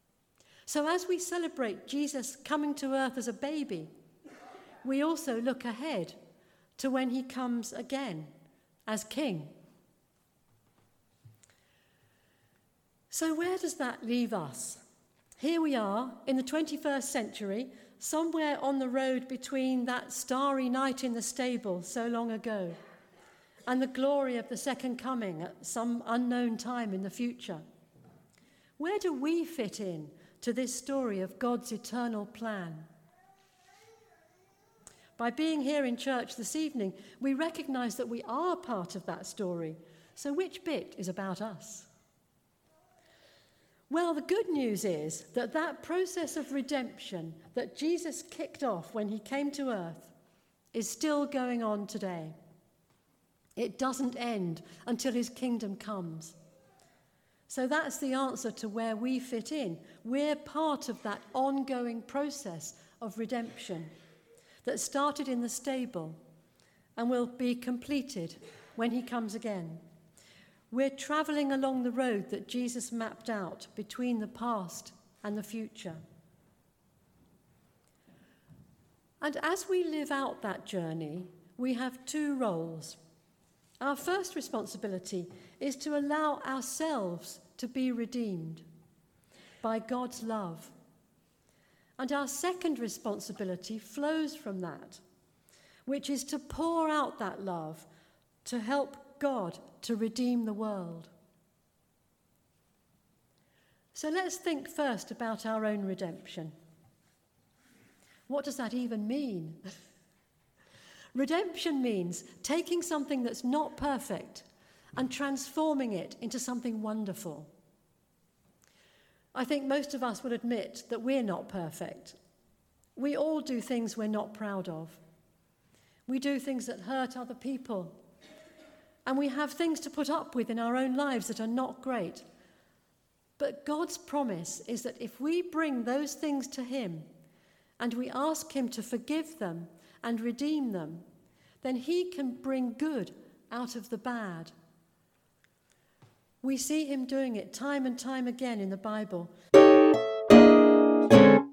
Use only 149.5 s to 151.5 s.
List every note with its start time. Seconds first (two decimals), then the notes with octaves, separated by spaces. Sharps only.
149.54 D#4 G4 A4 C#5
149.94 E5
150.30 A#3 D4 E4 G#4 D#5
151.10 D3 G#3 C4 C#4 A4 G#5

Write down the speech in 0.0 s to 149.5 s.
So, as we celebrate Jesus coming to earth as a baby, we also look ahead to when he comes again as king. So, where does that leave us? Here we are in the 21st century, somewhere on the road between that starry night in the stable so long ago and the glory of the second coming at some unknown time in the future. Where do we fit in to this story of God's eternal plan? By being here in church this evening, we recognize that we are part of that story. So, which bit is about us? Well, the good news is that that process of redemption that Jesus kicked off when he came to earth is still going on today. It doesn't end until his kingdom comes. So that's the answer to where we fit in. We're part of that ongoing process of redemption that started in the stable and will be completed when he comes again. We're travelling along the road that Jesus mapped out between the past and the future. And as we live out that journey, we have two roles. Our first responsibility is to allow ourselves to be redeemed by God's love and our second responsibility flows from that, which is to pour out that love to help God to redeem the world. So let's think first about our own redemption. What does that even mean? redemption means taking something that's not perfect and transforming it into something wonderful. I think most of us would admit that we're not perfect. We all do things we're not proud of. We do things that hurt other people. And we have things to put up with in our own lives that are not great. But God's promise is that if we bring those things to Him and we ask Him to forgive them and redeem them, then He can bring good out of the bad. We see him doing it time and time again in the Bible.